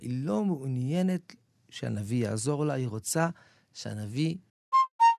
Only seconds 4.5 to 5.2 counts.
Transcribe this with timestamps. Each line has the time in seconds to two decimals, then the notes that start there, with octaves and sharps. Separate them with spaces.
4.73 C6
5.00 A#5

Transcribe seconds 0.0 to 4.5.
היא לא מעוניינת שהנביא יעזור לה, היא רוצה שהנביא